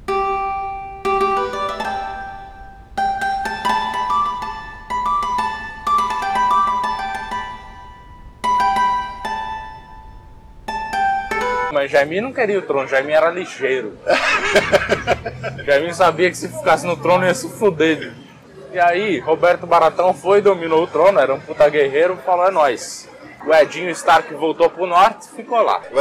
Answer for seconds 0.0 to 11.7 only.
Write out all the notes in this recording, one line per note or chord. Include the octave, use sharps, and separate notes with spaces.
G4
G4
G4
B4
D5
E5
A5
G5
G5
G5
A5
B5
A5
B5
D6
B5
A5
B5
D6
B5
A5
D6
B5
A5
G5
B5
D6
B5
A5
G5
A5
B5
B5
G5
B5
A5
A5
G5
A4
B4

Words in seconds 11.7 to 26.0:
mas Jaiminho não queria o trono, Jaiminho era ligeiro. Jaiminho sabia que se ficasse no trono ia se fuder. E aí, Roberto Baratão foi, dominou o trono, era um puta guerreiro, falou: é nóis. O Edinho Stark voltou pro norte ficou lá. O